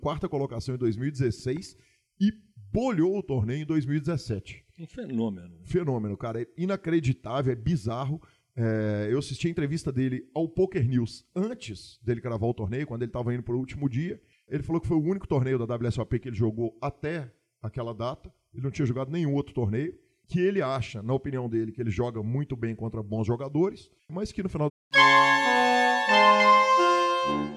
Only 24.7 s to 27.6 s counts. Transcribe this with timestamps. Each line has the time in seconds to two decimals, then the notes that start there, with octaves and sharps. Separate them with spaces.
24.94 C#3 C#5 A5 C6 C#6 G#6
25.45 B3
26.09 G#3 C5 A5 C6
26.40 C6
26.78 F4
27.24 D2